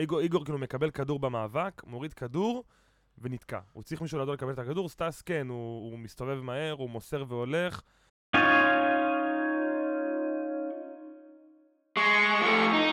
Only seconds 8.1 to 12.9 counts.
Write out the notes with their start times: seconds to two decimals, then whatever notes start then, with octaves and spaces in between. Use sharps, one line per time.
8.34 C#4 D#4 F4 C#5 G#5
11.97 G#3 C#6
12.42 F3 A3
12.73 D#4